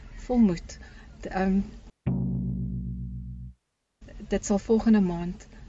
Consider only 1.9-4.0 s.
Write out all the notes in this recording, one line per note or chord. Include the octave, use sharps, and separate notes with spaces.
B1 C3 F#3 A#3